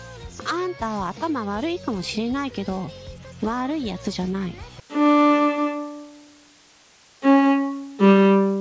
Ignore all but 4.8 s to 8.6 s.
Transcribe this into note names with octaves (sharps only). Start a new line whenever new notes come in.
D4
C#4
G3